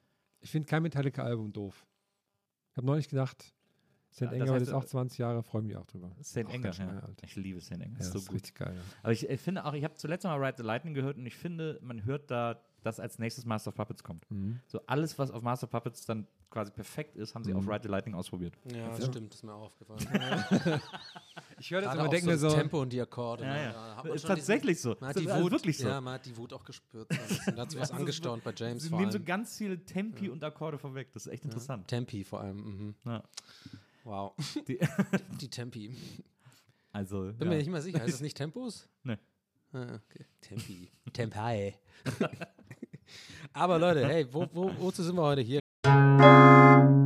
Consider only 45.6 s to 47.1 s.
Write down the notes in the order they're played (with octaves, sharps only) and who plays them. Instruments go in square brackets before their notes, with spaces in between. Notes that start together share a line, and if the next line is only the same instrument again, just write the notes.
[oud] C#3
[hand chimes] C4 D5 [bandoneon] F4 G#4